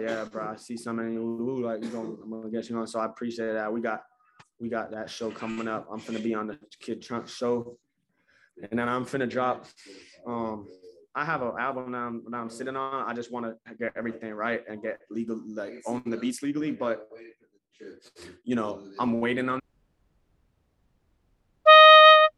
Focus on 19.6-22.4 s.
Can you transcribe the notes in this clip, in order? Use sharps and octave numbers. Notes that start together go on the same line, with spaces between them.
D#5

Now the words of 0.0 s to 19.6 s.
Yeah, bro, I see something in you. Like, you gonna, I'm gonna get you on. So I appreciate that. We got we got that show coming up. I'm gonna be on the Kid Trunk show. And then I'm finna drop. Um, I have an album that I'm, that I'm sitting on. I just want to get everything right and get legal, like own the beats legally. But you know, I'm waiting on